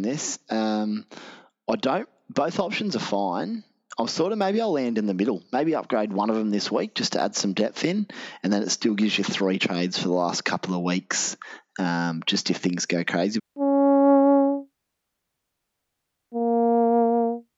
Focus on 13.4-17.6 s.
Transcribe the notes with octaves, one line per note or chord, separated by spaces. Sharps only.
C#4
A#3